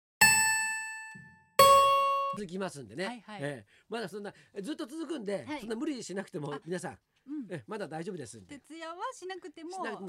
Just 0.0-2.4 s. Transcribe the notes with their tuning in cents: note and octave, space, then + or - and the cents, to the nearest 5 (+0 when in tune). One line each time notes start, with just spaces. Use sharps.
A5 +0
C#5 -5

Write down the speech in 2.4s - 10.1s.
続きますんでね、はいはい。えー。まだそんなずっと続くんで、はい。そんな無理しなくても皆さんえまだ大丈夫ですんで。徹夜はしなくても。